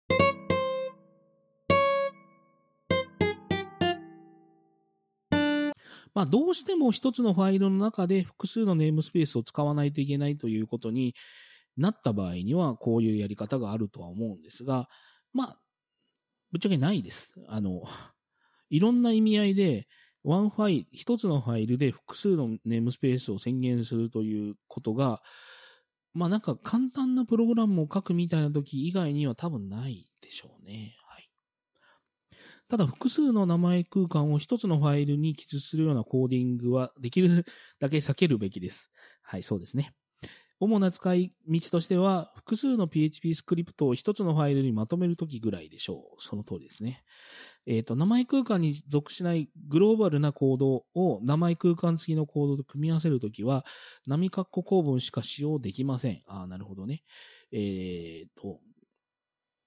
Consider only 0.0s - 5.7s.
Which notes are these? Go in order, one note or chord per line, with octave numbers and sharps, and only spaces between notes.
C5
C#5
C5
C#5
C5
G#4
G4
F4
D4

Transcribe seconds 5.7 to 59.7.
まあ、どうしても一つのファイルの中で複数のネームスペースを使わないといけないということになった場合には、こういうやり方があるとは思うんですが、まあ、ぶっちゃけないです。あの、いろんな意味合いで、ワンファイル、一つのファイルで複数のネームスペースを宣言するということが、まあなんか簡単なプログラムを書くみたいな時以外には多分ないでしょうね。はい。ただ複数の名前空間を一つのファイルに記述するようなコーディングはできるだけ避けるべきです。はい、そうですね。主な使い道としては、複数の PHP スクリプトを一つのファイルにまとめるときぐらいでしょう。その通りですね。えっ、ー、と、名前空間に属しないグローバルなコードを名前空間付きのコードと組み合わせるときは、波括弧構文しか使用できません。ああ、なるほどね。えっ、ー、と、